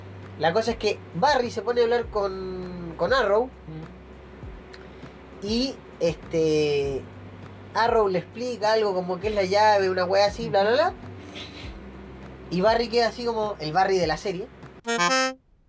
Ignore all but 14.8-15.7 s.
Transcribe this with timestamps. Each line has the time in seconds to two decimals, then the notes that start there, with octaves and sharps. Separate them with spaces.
14.87 A#3
14.98 F3
15.09 C4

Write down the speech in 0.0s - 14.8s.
la cosa es que Barry se pone a hablar con, con Arrow Mm. y este Arrow le explica algo como que es la llave, una wea así, bla bla bla. Y Barry queda así como el Barry de la serie,